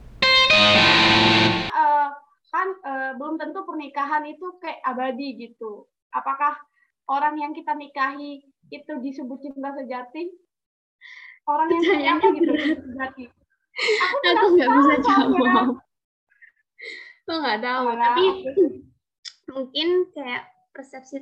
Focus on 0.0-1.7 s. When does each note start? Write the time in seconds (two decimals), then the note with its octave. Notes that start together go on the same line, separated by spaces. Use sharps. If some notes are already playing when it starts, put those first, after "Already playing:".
0.23 C5
0.50 G#2 D#5
0.75 A2 F3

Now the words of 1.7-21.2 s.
uh, kan uh, belum tentu pernikahan itu kayak abadi gitu. Apakah orang yang kita nikahi itu disebut cinta sejati? orang yang apa gitu berarti aku, aku nggak bisa jawab aku nggak tahu Alah. tapi mungkin kayak persepsi